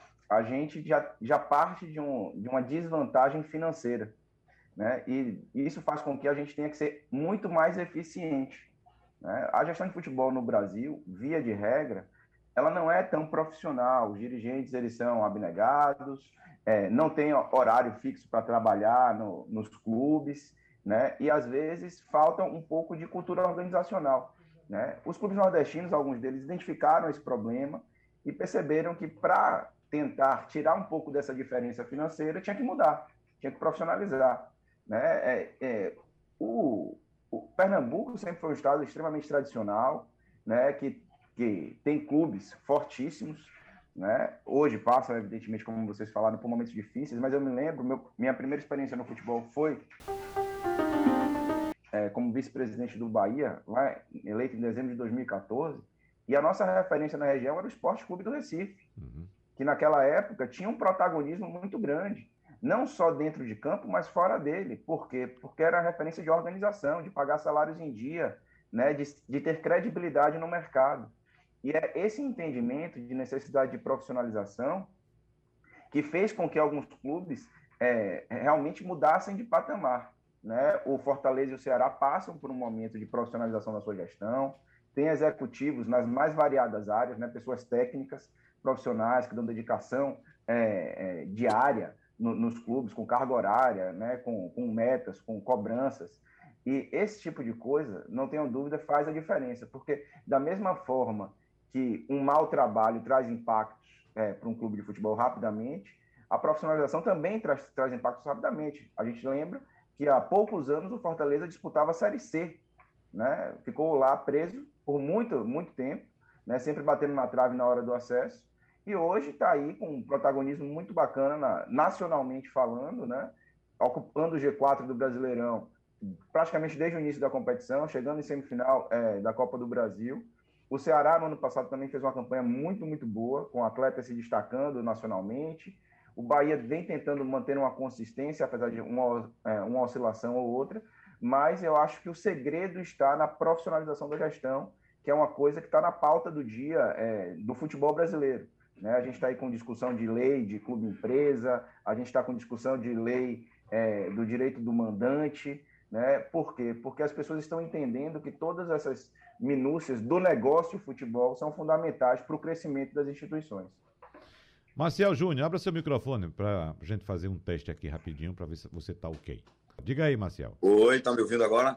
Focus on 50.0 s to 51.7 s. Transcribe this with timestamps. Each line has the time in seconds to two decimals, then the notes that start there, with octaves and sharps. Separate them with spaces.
50.08 G4
50.36 G4
50.64 F4
50.79 D#4
50.93 D4
51.06 C4
51.21 D4
51.35 D4
51.49 D#4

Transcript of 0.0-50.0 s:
a gente já, já parte de, um, de uma desvantagem financeira. Né? E isso faz com que a gente tenha que ser muito mais eficiente. Né? A gestão de futebol no Brasil, via de regra, ela não é tão profissional. Os dirigentes eles são abnegados, é, não tem horário fixo para trabalhar no, nos clubes, né? E às vezes falta um pouco de cultura organizacional, né? Os clubes nordestinos, alguns deles identificaram esse problema e perceberam que para tentar tirar um pouco dessa diferença financeira tinha que mudar, tinha que profissionalizar, né? É, é, o, o Pernambuco sempre foi um estado extremamente tradicional, né? Que que tem clubes fortíssimos, né? Hoje passam, evidentemente, como vocês falaram, por momentos difíceis, mas eu me lembro, meu, minha primeira experiência no futebol foi